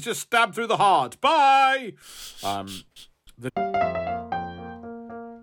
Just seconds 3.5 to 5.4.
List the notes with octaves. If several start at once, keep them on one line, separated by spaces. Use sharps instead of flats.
G3 F5
F5
F2 E5
E5
A#3 F5
F2 G5
A#3
A#3
A#3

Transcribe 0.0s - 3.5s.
just stabbed through the heart. Bye! Um, the